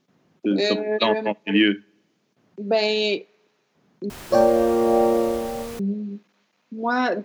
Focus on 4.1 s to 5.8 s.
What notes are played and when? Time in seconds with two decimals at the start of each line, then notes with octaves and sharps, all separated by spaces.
4.32 A#3 F4 C#5 D5 G5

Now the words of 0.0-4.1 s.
euh dans tes lieux? Ben,